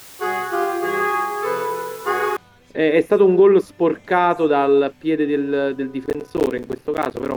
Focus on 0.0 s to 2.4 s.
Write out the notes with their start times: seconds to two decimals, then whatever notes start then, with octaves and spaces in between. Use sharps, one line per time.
0.20 B2 G3 F#4 G#4
0.51 F4 G4
0.81 G2 E3 G3 F#4 G#4
1.43 C3 F3 A4 B4
2.05 G2 F#4 G#4